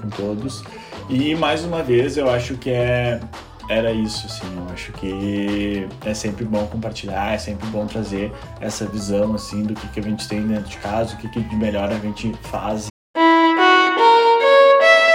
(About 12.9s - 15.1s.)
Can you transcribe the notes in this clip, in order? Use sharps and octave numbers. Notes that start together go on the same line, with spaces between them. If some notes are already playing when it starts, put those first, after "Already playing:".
E4
F#4
A#4
C#5
E5